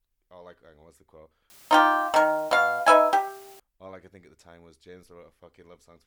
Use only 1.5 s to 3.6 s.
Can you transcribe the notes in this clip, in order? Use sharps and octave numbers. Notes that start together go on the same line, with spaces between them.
D#4 F4 G4
D#3 A#4
B2 F5
D#4 B4 E5 G#5
G4